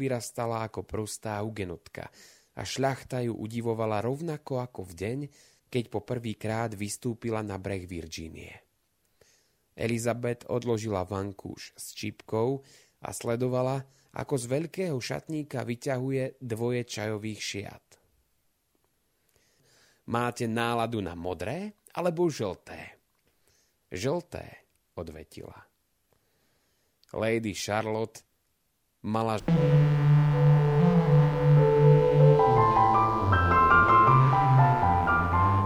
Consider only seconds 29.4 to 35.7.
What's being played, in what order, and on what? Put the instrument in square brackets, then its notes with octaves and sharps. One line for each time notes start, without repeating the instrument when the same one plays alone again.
[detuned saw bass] E3
[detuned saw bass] D3 [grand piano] B4
[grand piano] B4
A4
[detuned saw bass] F3 [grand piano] B4
[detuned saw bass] E3
[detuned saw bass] D3 [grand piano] B4
[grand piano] B4
A4 C5
B4
B4
A4 C5
G5 B5
[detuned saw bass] B2
[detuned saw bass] A2 [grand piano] A5 C6
[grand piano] G5 B5
B5 D6
[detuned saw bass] G2
[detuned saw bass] F2 [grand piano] E6 G6
[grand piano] C6 E6
[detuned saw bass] E2
[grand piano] D6 F6
[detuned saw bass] A2
[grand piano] C6 E6
[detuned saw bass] C3 [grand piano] B5 D6
[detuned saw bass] D3
[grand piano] G5 B5
[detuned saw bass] C3
[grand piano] F5 A5
[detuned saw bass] B2
[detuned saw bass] F2 [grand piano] G5 B5
[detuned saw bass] E2
[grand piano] D6 F6
[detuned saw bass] F2
[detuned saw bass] F2 [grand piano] A5 C6
[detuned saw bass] G2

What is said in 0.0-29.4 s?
vyrastala ako prostá ugenotka a šľachta ju udivovala rovnako ako v deň, keď po prvýkrát vystúpila na breh Virgínie. Elizabeth odložila vankúš s čipkou a sledovala, ako z veľkého šatníka vyťahuje dvoje čajových šiat. Máte náladu na modré alebo žlté? Žlté, odvetila. Lady Charlotte mala